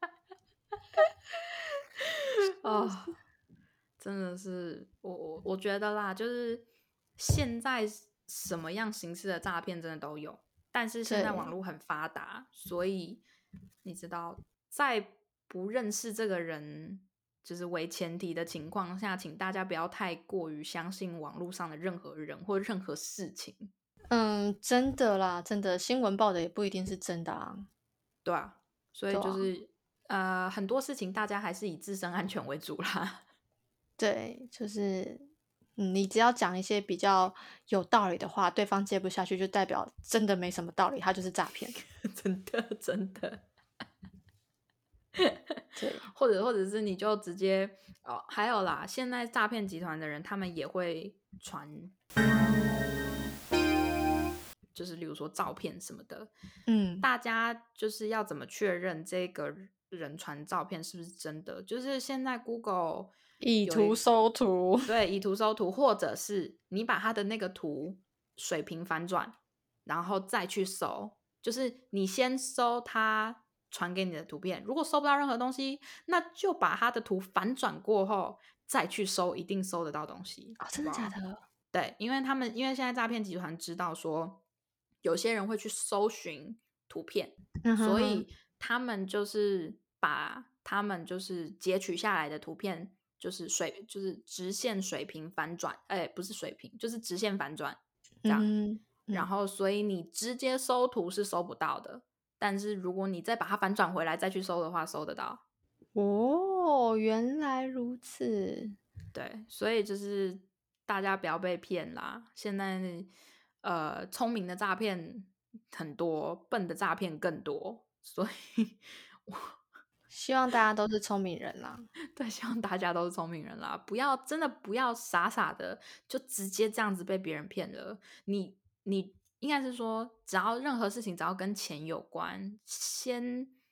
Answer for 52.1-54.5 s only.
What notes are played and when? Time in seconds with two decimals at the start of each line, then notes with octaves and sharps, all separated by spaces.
52.16 C2 C#3 G#3 A3 G6 A#6
53.51 D#2 D#4 F4 G5 D#7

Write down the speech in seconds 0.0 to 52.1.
哦，真的是我我我觉得啦，就是现在什么样形式的诈骗真的都有，但是现在网络很发达，所以你知道，在不认识这个人就是为前提的情况下，请大家不要太过于相信网络上的任何人或任何事情。嗯，真的啦，真的新闻报的也不一定是真的啊。对啊，所以就是呃，很多事情大家还是以自身安全为主啦。对，就是你只要讲一些比较有道理的话，对方接不下去，就代表真的没什么道理，他就是诈骗。真的， 真的。对，或者或者是你就直接哦，还有啦，现在诈骗集团的人他们也会传。